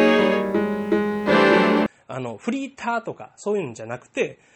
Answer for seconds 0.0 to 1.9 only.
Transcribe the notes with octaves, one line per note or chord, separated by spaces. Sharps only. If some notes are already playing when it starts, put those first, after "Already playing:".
Already playing: F#3 A#3 D#4 G#4 C#5
G3
G#3
G#3
E3 G3 A3 D4 G4 C5
F#3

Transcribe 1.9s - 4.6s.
あの、フリーターとかそういうんじゃなくて、